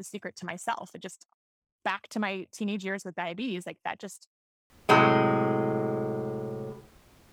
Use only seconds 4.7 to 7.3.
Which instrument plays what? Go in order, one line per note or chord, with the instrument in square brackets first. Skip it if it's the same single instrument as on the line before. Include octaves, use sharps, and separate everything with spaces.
[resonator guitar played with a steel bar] A2 C3 F#3 G#3